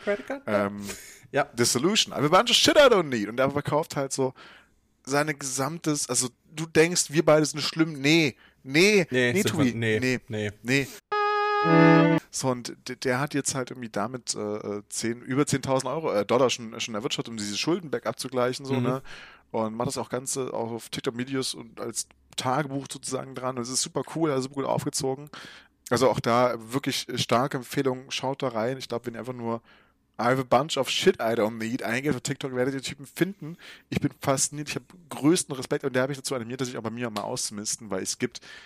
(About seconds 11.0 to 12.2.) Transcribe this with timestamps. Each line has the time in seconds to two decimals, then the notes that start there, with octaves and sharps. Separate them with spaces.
11.12 G#4 D#6
11.65 E3 D4